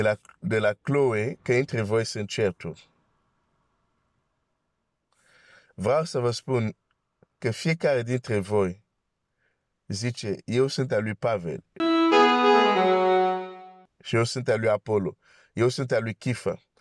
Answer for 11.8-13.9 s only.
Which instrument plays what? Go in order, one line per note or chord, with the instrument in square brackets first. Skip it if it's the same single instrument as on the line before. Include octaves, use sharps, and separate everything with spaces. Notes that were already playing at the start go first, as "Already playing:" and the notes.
Already playing: [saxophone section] E4
[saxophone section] B3 [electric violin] G#4
[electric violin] G#4
[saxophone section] A3
G#3
F#3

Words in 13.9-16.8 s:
și eu sunt a lui Apollo, eu sunt a lui Chifa